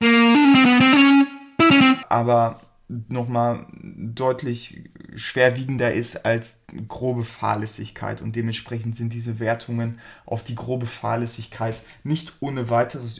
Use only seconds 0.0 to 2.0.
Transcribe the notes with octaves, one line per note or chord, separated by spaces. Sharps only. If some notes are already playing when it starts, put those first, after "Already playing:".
A#3
D4
C#4
C4
B3
C4
D4
C#4
E4
C#4
C4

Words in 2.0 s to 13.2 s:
aber nochmal deutlich schwerwiegender ist als grobe Fahrlässigkeit. Und dementsprechend sind diese Wertungen auf die grobe Fahrlässigkeit nicht ohne weiteres